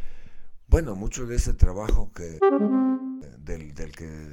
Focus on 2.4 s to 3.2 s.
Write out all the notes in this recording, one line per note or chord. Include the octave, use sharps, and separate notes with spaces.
G4
C#4
G#3
C4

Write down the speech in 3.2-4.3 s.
del, del que